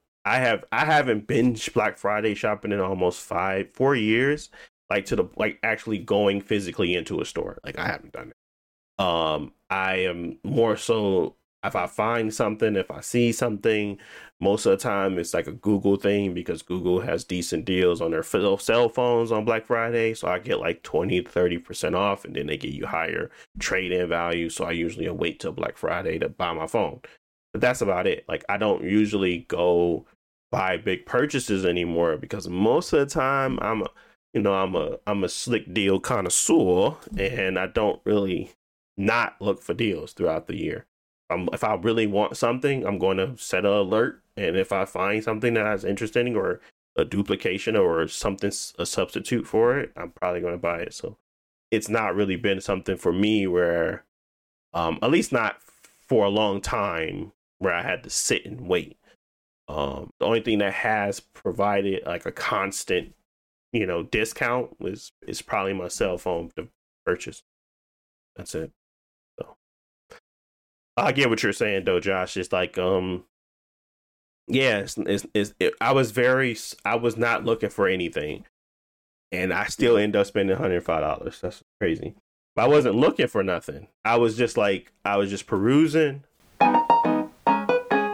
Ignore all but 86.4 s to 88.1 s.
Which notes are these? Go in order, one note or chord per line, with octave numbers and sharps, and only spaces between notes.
G3 B3 D#4 G#5
A#5
A#5
E3 G#3 B3 D#4
G#3 C#4 A#5
B4
G#3 C#4 G#4